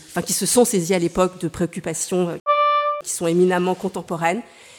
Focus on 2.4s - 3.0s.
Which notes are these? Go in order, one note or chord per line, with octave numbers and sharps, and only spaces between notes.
D5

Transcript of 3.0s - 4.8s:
qui sont éminemment contemporaines.